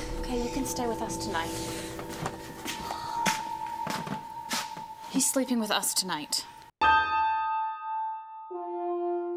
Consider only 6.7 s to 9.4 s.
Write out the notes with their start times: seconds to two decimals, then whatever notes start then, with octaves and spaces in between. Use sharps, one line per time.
6.81 A5 D#6 G6
8.51 F4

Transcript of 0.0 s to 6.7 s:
Okay, you can stay with us tonight. He's sleeping with us tonight.